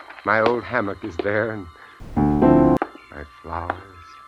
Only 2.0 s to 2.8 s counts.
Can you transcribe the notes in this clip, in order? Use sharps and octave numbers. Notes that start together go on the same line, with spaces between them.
D2
D3 F3 C4 E4